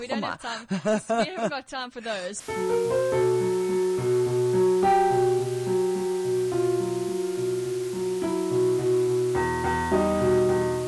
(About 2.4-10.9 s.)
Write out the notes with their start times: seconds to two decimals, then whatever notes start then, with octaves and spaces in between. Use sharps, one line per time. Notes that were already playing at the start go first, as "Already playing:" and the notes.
2.48 A4
2.56 F#3
2.70 A#4
2.84 B2
2.90 C5
3.12 B2 A4
3.40 F#3
3.69 F#3
3.98 B2
4.26 B2
4.53 F#3
4.82 F#3 G4
5.10 B2
5.39 B2
5.66 F#3
5.96 F#3
6.24 B2
6.52 B2 F4
6.80 F#3
7.08 F#3
7.37 B2
7.65 B2
7.93 F#3
8.22 F#3 E4
8.50 B2
8.78 B2
9.07 B2
9.35 E2
9.64 E2
9.91 G3 D#4
10.20 B2
10.49 E2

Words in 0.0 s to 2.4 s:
we don't have time. We haven't got time for those.